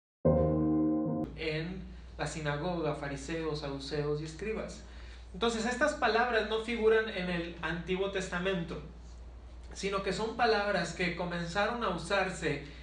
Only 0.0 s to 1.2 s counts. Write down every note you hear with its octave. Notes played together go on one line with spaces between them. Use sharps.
D#2 D#3 A#3 C5
D#3 A#3